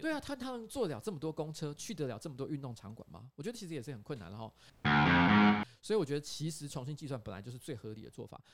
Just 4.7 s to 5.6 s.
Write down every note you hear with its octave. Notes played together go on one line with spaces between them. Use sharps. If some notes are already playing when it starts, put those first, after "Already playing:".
D2
F2
G#2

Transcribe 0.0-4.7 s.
对啊，他他能做得了这么多公车，去得了这么多运动场馆吗？我觉得其实也是很困难的哈。